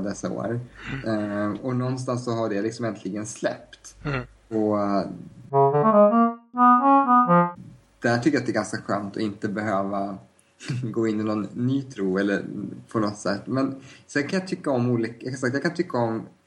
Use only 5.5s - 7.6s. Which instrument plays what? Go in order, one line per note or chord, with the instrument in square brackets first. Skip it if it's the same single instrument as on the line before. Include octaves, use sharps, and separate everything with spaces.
[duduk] C#3
D3
A3
G#3
A#3
B3
C#4
B3
F3